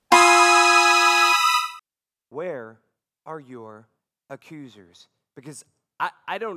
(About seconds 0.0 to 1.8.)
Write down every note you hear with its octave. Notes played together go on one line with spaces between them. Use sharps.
F4 G#5 B5 D#6 E6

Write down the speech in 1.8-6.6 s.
Where are your accusers because I, I don't